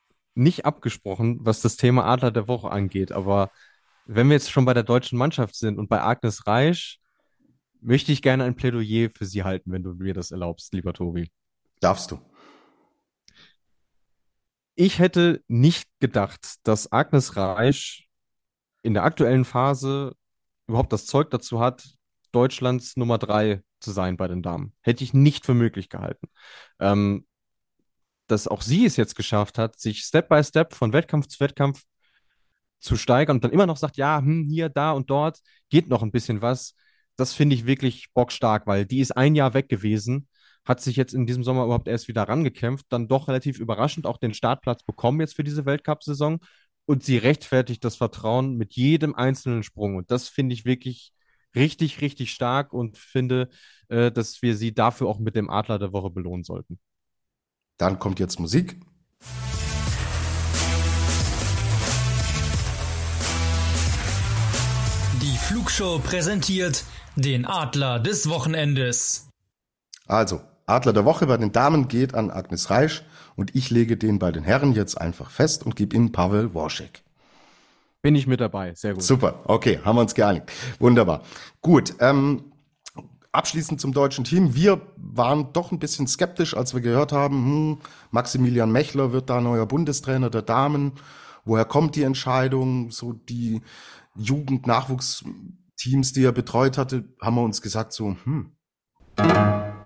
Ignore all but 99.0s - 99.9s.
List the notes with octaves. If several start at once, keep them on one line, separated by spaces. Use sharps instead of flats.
G#2
E3
F#2
G#2